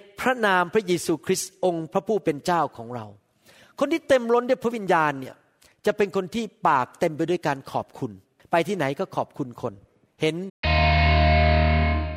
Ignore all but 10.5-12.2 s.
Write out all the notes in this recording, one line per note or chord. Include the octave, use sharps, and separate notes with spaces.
D#2 D#4 F4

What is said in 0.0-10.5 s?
พระนามพระเยซูคริสต์องค์พระผู้เป็นเจ้าของเราคนที่เต็มล้นด้วยพระวิญญาณเนี่ยจะเป็นคนที่ปากเต็มไปด้วยการขอบคุณไปที่ไหนก็ขอบคุณคนเห็น